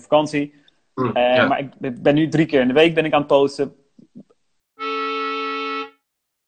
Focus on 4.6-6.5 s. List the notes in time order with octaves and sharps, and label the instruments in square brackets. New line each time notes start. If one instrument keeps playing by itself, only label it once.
[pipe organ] C#4 A4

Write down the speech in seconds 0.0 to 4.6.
op vakantie. Mm, eh, maar ik ben nu drie keer in de week ben ik aan het posten.